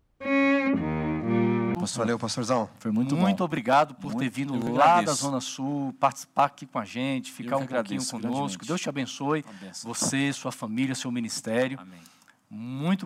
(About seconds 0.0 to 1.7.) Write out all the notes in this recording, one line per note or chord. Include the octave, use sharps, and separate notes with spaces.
C#4
D#2 D#3
A#2 G3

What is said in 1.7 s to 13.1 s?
bom, pastor. Valeu, pastorzão. Foi muito, muito bom. obrigado por muito, ter vindo lá da Zona Sul, participar aqui com a gente, ficar um pouquinho conosco. Deus te abençoe, você, sua família, seu ministério. Amém. Muito